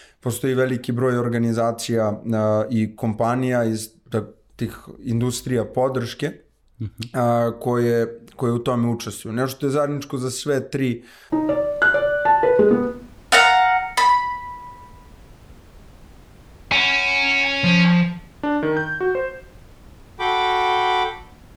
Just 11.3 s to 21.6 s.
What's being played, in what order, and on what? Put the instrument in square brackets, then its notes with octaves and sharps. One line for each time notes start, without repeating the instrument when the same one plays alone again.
[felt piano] D#4
D5
F#6
D5
A5
B4
G#3
B3
[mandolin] F5 F#5 A#5
B5
[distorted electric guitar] C#4 [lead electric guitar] F#5 G#5
[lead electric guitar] F3
[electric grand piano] D4
D#3
G6
F#4
C5
[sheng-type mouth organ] F#4 A4 G5 B5 D6